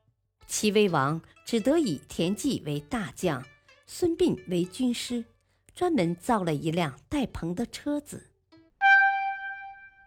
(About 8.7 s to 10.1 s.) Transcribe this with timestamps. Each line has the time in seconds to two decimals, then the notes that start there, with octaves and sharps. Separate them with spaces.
8.83 G5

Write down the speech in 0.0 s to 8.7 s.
齐威王只得以田忌为大将，孙膑为军师，专门造了一辆带棚的车子。